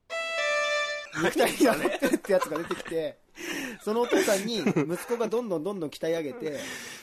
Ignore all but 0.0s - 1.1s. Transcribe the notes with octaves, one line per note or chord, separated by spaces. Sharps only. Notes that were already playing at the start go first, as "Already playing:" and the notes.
E5
D5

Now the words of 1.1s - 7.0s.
肉体には持ってるってやつが出てきて、そのお父さんに息子がどんどんどんどん鍛え上げて、